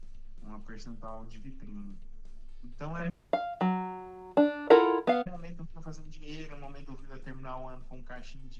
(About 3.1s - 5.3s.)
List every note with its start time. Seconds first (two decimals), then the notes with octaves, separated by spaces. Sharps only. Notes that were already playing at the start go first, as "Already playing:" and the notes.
3.33 F5
3.61 F#3
4.37 D4
4.70 E4 F4 A4 A#4 F#5
5.07 B3 F5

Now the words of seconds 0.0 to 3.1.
uma percentual de vitrine. Então é, é.